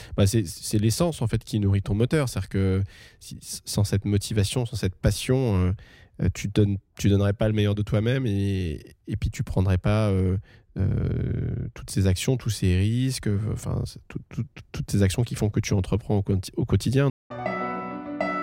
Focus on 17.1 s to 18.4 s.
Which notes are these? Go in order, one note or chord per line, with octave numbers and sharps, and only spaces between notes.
B2 D5
F#5
F#3 E5
B3 F#5
B3
D4
D4
F#3 E5